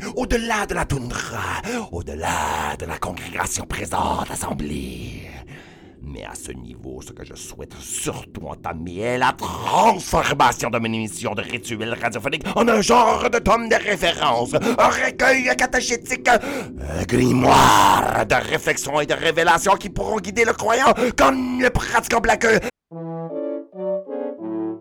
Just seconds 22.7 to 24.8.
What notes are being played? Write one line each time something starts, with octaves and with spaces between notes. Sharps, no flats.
E3
C#4 E4 F4 A4 C#5 D5
F#3 D5
B3 C#4 D4 G#4 A4 C5
A2 F#3 E4